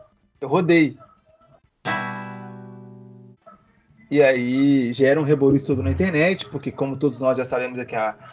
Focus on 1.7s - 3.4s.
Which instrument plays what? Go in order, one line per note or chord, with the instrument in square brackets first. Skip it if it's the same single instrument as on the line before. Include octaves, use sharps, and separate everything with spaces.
[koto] B2 G3 B3 E4 F#4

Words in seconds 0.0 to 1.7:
Eu rodei.